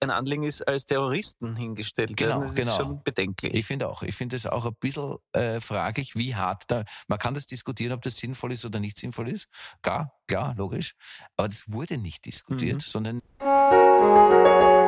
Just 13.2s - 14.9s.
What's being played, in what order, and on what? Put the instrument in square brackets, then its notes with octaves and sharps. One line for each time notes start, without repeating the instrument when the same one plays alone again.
[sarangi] C#4
[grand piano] F#4 A#4
[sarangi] G#3 [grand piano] G#4
[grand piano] G#4
[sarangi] F#3 [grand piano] F#4 A#4
[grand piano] G#4 C#5
G#4 C#5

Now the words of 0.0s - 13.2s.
ein Anliegen ist, als Terroristen hingestellt Genau, werden. Das genau. ist schon bedenklich. Ich finde auch. Ich finde es auch ein bisschen äh, fraglich, wie hart da. Man kann das diskutieren, ob das sinnvoll ist oder nicht sinnvoll ist. Klar, klar, logisch. Aber das wurde nicht diskutiert, Mhm. sondern